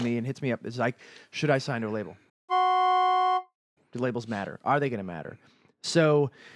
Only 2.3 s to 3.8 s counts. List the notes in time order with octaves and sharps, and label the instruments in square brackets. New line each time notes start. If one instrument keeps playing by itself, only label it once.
[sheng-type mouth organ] F#4 C6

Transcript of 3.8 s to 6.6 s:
Do labels matter? Are they going to matter? So,